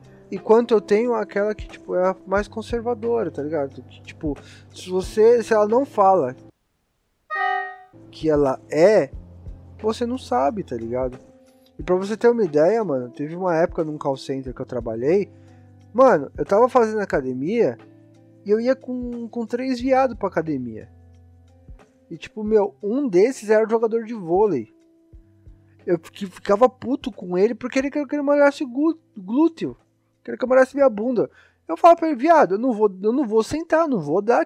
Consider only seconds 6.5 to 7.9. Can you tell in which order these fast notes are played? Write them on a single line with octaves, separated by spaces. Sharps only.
D#5 G4 F#5